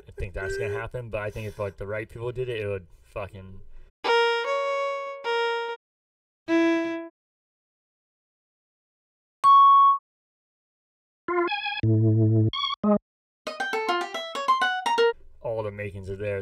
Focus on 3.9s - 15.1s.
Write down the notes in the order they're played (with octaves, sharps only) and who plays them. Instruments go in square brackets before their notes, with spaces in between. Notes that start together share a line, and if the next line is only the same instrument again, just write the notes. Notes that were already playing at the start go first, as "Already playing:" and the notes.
[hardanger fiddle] A#4
C#5
A#4
[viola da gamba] E4
[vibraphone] C#6
[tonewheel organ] F4
G#5
A2
C#6
G#3
[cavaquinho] D#5
G5
A4
F4
G4
E5
C#5
C6
F#5
A#5
A#4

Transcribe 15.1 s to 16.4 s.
all the makings are there.